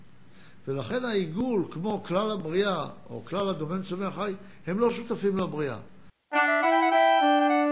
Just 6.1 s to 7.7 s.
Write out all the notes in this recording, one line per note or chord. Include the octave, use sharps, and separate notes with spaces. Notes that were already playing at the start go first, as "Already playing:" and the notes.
D4 F#5
E5
E4 F#5
G5
F#5
E4 G5
D4
G5
F#5